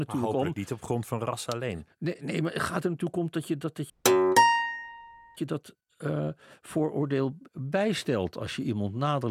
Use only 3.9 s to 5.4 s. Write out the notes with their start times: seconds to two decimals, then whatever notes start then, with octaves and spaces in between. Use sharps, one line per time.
4.06 F#2
4.36 A#5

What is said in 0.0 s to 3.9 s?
natuurlijk om. niet op grond van ras alleen. Nee, nee, maar het gaat er natuurlijk om dat je dat, dat,